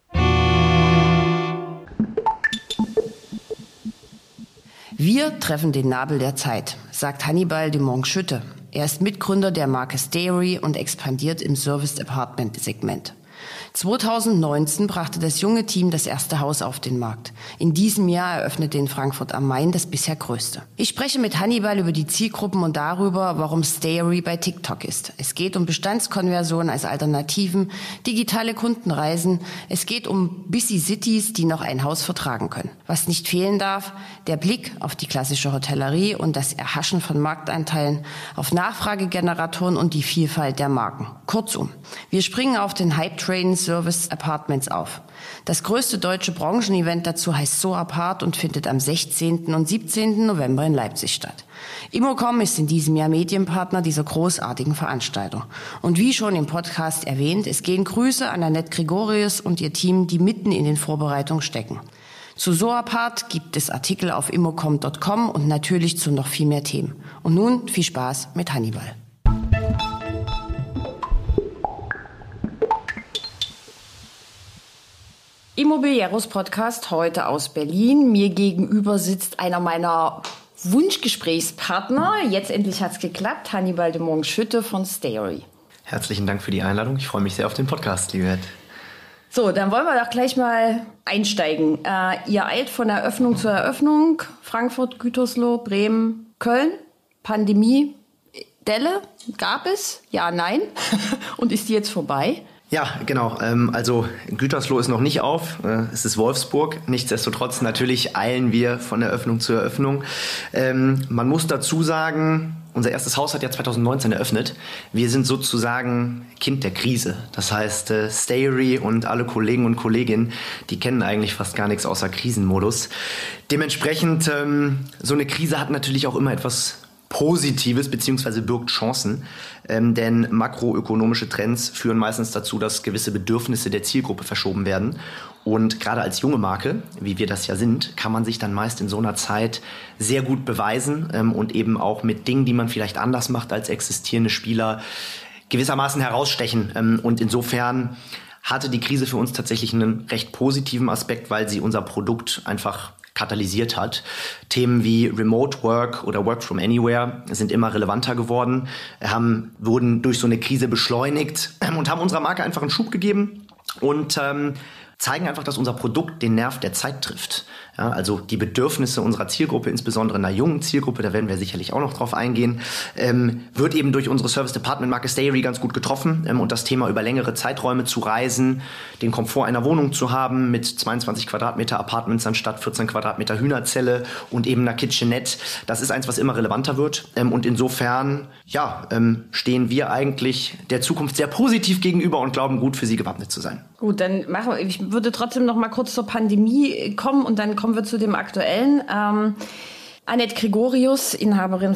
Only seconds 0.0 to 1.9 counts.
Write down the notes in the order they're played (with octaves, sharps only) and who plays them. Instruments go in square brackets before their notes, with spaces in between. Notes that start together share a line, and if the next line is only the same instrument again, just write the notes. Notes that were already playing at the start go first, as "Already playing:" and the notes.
[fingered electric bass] E2 A#2 [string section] E3 F4 [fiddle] D4 F#4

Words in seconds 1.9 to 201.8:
Wir treffen den Nabel der Zeit, sagt Hannibal de Monk-Schütte. Er ist Mitgründer der Marke Stayery und expandiert im Service Apartment Segment. 2019 brachte das junge Team das erste Haus auf den Markt. In diesem Jahr eröffnete in Frankfurt am Main das bisher größte. Ich spreche mit Hannibal über die Zielgruppen und darüber, warum Stayery bei TikTok ist. Es geht um Bestandskonversion als Alternativen, digitale Kundenreisen. Es geht um Busy Cities, die noch ein Haus vertragen können. Was nicht fehlen darf, der Blick auf die klassische Hotellerie und das Erhaschen von Marktanteilen, auf Nachfragegeneratoren und die Vielfalt der Marken. Kurzum, wir springen auf den Hype-Train Service Apartments auf. Das größte deutsche Branchenevent dazu heißt So Apart und findet am 16. und 17. November in Leipzig statt. Immocom ist in diesem Jahr Medienpartner dieser großartigen Veranstaltung. Und wie schon im Podcast erwähnt, es gehen Grüße an Annette Gregorius und ihr Team, die mitten in den Vorbereitungen stecken. Zu So Apart gibt es Artikel auf immocom.com und natürlich zu noch viel mehr Themen. Und nun viel Spaß mit Hannibal. Immobilieros Podcast heute aus Berlin. Mir gegenüber sitzt einer meiner Wunschgesprächspartner. Jetzt endlich hat es geklappt. Hannibal de Morgen Schütte von Stayery. Herzlichen Dank für die Einladung. Ich freue mich sehr auf den Podcast, liebe. So, dann wollen wir doch gleich mal einsteigen. Äh, ihr eilt von Eröffnung zu Eröffnung. Frankfurt, Gütersloh, Bremen, Köln. Pandemie, Delle gab es? Ja, nein. Und ist die jetzt vorbei? Ja, genau. Ähm, also Gütersloh ist noch nicht auf. Äh, es ist Wolfsburg. Nichtsdestotrotz natürlich eilen wir von Eröffnung zu Eröffnung. Ähm, man muss dazu sagen, unser erstes Haus hat ja 2019 eröffnet. Wir sind sozusagen Kind der Krise. Das heißt, äh, Stayery und alle Kollegen und Kolleginnen, die kennen eigentlich fast gar nichts außer Krisenmodus. Dementsprechend, ähm, so eine Krise hat natürlich auch immer etwas Positives beziehungsweise birgt Chancen, ähm, denn makroökonomische Trends führen meistens dazu, dass gewisse Bedürfnisse der Zielgruppe verschoben werden. Und gerade als junge Marke, wie wir das ja sind, kann man sich dann meist in so einer Zeit sehr gut beweisen ähm, und eben auch mit Dingen, die man vielleicht anders macht als existierende Spieler, gewissermaßen herausstechen. Ähm, und insofern hatte die Krise für uns tatsächlich einen recht positiven Aspekt, weil sie unser Produkt einfach katalysiert hat. Themen wie Remote Work oder Work from Anywhere sind immer relevanter geworden, haben, wurden durch so eine Krise beschleunigt und haben unserer Marke einfach einen Schub gegeben und ähm, zeigen einfach, dass unser Produkt den Nerv der Zeit trifft. Ja, also die Bedürfnisse unserer Zielgruppe, insbesondere einer jungen Zielgruppe, da werden wir sicherlich auch noch drauf eingehen, ähm, wird eben durch unsere Service Department Marke Stayery ganz gut getroffen. Ähm, und das Thema über längere Zeiträume zu reisen, den Komfort einer Wohnung zu haben mit 22 Quadratmeter Apartments anstatt 14 Quadratmeter Hühnerzelle und eben einer Kitchenette, das ist eins, was immer relevanter wird. Ähm, und insofern, ja, ähm, stehen wir eigentlich der Zukunft sehr positiv gegenüber und glauben, gut für sie gewappnet zu sein. Gut, dann machen wir, ich würde trotzdem noch mal kurz zur Pandemie kommen und dann kommen wir zu dem aktuellen. Ähm, Annette Gregorius, Inhaberin